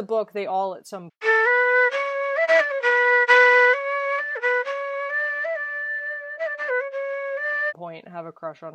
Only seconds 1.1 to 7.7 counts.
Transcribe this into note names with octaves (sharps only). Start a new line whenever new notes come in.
A4
B4
C#5
E5
E5
D5
C#5
B4
B4
C#5
D5
A4
B4
C#5
D5
E5
D5
E5
D5
D5
B4
C#5
C#5
D5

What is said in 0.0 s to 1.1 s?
book they all at some